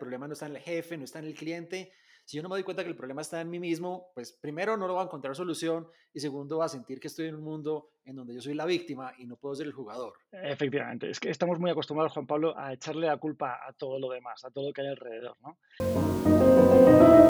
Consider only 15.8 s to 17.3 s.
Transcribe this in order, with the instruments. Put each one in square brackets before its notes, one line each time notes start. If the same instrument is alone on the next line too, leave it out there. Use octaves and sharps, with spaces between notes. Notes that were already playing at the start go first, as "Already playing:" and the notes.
Already playing: [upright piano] F#1 C5
F#2 D#3
F#1 D#4
C4
F#2 D#3 B3
C4
E1 D#4
E4
D#4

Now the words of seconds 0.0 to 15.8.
problema no está en el jefe, no está en el cliente. Si yo no me doy cuenta que el problema está en mí mismo, pues primero no lo voy a encontrar solución y segundo va a sentir que estoy en un mundo en donde yo soy la víctima y no puedo ser el jugador. Efectivamente, es que estamos muy acostumbrados, Juan Pablo, a echarle la culpa a todo lo demás, a todo lo que hay alrededor, ¿no?